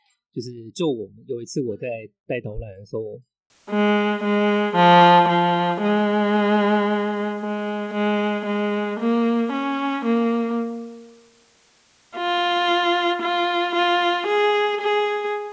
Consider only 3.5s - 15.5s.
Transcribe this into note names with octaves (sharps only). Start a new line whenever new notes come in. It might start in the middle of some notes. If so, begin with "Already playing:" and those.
G#3
G#3
F3
F3
G#3
G#3
G#3
G#3
A#3
C#4
A#3
F4
F4
F4
G#4
G#4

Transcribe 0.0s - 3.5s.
就是就我们有一次我在带导览的时候，